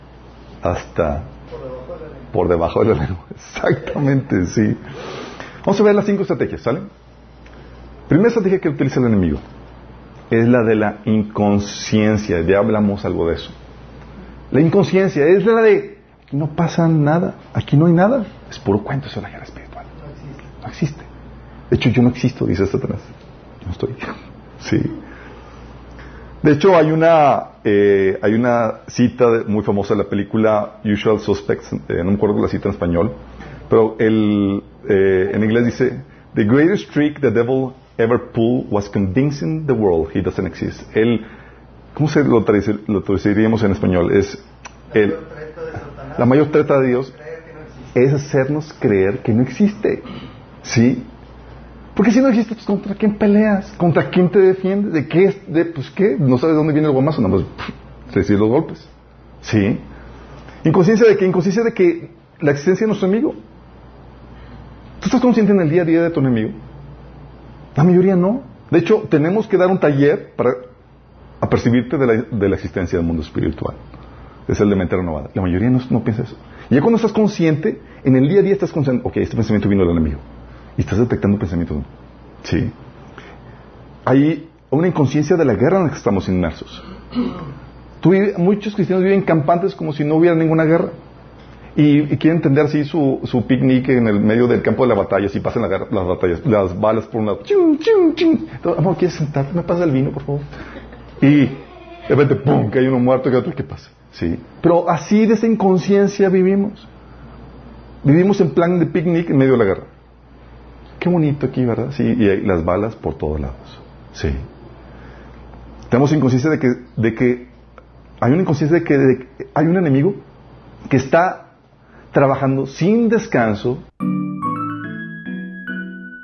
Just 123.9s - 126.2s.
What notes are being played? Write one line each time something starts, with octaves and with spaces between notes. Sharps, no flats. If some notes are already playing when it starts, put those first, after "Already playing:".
D3 F#3 B3 D4 D6
A2 E3 B3 D4 C#6
E6
F#6
E3 A3 E4 G#6
F#3 B3 E4 G#6
F#3 B3 E4 F#6